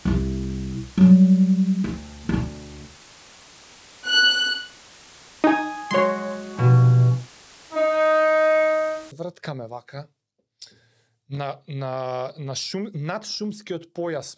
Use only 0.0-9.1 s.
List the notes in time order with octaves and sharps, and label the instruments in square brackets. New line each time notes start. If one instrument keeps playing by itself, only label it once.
[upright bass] C2 E4
F#3 G3
D2
D2 D3
[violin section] F#6
[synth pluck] D#4 [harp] G#5 D#6
[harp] G#3 F#4 [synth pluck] C#5 C6
[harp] F1 B2
[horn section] D#4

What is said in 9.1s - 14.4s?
врткаме вака на, на, на шум, над шумскиот појас